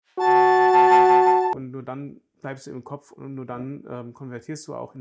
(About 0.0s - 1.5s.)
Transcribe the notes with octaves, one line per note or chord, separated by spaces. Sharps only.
F#4 A5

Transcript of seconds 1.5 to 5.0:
und nur dann bleibst du im Kopf und nur dann ähm, konvertierst du auch in